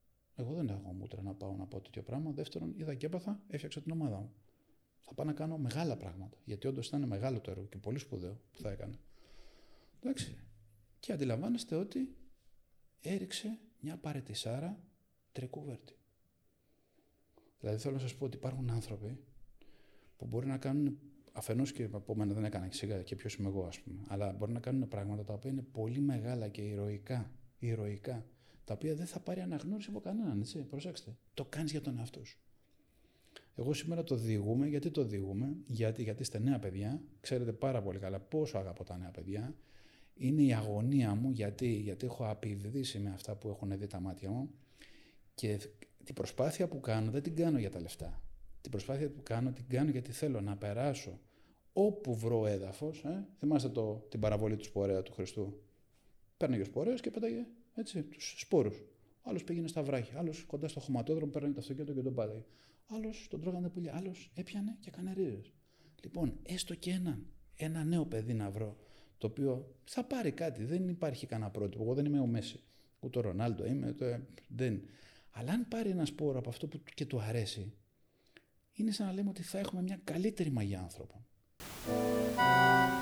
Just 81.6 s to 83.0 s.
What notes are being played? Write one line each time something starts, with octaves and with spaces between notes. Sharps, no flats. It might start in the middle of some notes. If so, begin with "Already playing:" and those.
A2 B3 D5
C3 F#3 G4 F#5 B5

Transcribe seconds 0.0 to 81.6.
εγώ δεν έχω μούτρα να πάω να πω τέτοιο πράγμα. Δεύτερον, είδα και έπαθα, έφτιαξα την ομάδα μου θα πάω να κάνω μεγάλα πράγματα. Γιατί όντως ήταν μεγάλο το έργο και πολύ σπουδαίο που θα έκανε. Εντάξει. Και αντιλαμβάνεστε ότι έριξε μια παρετησάρα τρεκούβερτη. Δηλαδή θέλω να σας πω ότι υπάρχουν άνθρωποι που μπορεί να κάνουν. Αφενός και από μένα δεν έκανα σιγά και ποιος είμαι εγώ, ας πούμε. Αλλά μπορεί να κάνουν πράγματα τα οποία είναι πολύ μεγάλα και ηρωικά. ηρωικά τα οποία δεν θα πάρει αναγνώριση από κανέναν, έτσι. Προσέξτε. Το κάνεις για τον εαυτό σου. Εγώ σήμερα το διηγούμε. Γιατί το διηγούμε, γιατί, γιατί είστε νέα παιδιά, ξέρετε πάρα πολύ καλά πόσο αγαπώ τα νέα παιδιά. Είναι η αγωνία μου γιατί, γιατί έχω απειδήσει με αυτά που έχουν δει τα μάτια μου και την προσπάθεια που κάνω δεν την κάνω για τα λεφτά. Την προσπάθεια που κάνω την κάνω γιατί θέλω να περάσω όπου βρω έδαφος. Ε; Θυμάστε το, την παραβολή του σπορέα του Χριστού. Παίρνει ο σπορέας και πέταγε έτσι, τους σπόρους. Άλλος πήγαινε στα βράχια, άλλος κοντά στο χωματόδρομο, παίρνει το αυτοκίνητο και τον πάταγε. Άλλος τον τρώγανε πουλιά. Άλλος έπιανε και έκανε ρίζες. Λοιπόν, έστω και έναν, ένα νέο παιδί να βρω, το οποίο θα πάρει κάτι. Δεν υπάρχει κανένα πρότυπο. Εγώ δεν είμαι ο Μέση. Ούτε ο Ρονάλντο είμαι. Ούτε, δεν. Αλλά αν πάρει ένας σπόρο από αυτό που και του αρέσει, είναι σαν να λέμε ότι θα έχουμε μια καλύτερη μαγιά άνθρωπων.